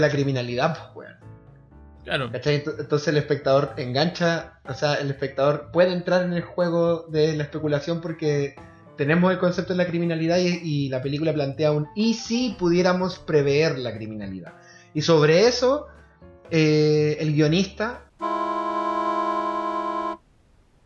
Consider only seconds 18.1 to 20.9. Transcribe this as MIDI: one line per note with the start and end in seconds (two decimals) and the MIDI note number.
18.21 20.13 56
18.21 20.13 64
18.21 20.13 65